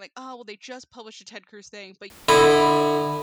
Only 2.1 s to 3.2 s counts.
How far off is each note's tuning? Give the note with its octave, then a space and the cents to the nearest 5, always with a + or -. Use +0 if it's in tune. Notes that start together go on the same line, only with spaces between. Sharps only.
D3 +20 E4 +0 D#5 -20